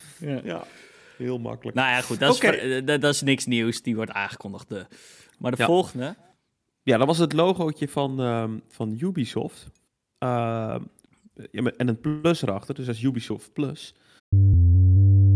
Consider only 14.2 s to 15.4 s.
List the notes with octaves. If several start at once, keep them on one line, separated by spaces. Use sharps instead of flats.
G2
F2
F#2
G2